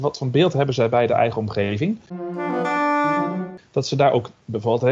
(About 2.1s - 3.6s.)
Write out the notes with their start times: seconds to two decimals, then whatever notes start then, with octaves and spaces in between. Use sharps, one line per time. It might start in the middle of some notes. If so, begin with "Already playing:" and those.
Already playing: F3
2.37 D4
2.50 B3
2.65 D4
3.04 D#3
3.17 F3
3.31 F#3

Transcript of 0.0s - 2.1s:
Wat voor beeld hebben zij bij de eigen omgeving.